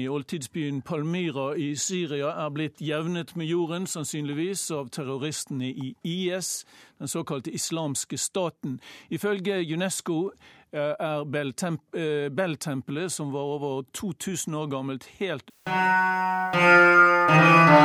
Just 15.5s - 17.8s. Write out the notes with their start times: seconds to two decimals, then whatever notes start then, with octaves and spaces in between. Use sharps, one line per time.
15.66 F#3
16.53 F3
17.28 D#3
17.38 E3
17.67 D3